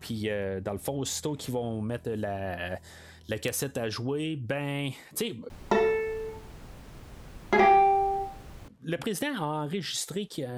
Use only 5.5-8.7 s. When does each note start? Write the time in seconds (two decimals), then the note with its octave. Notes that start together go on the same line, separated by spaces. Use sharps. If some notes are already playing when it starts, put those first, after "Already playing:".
5.71 A4
7.53 G#4
7.59 G4